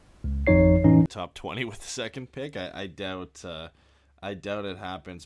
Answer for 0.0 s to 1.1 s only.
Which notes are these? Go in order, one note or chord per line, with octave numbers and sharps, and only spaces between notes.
C#2
G#1 F2 F3 D#4 C#5 C7
A2 E3 C#4 D#4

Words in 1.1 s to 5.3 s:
top 20 with the second pick, I, I doubt. Uh, I doubt it happens.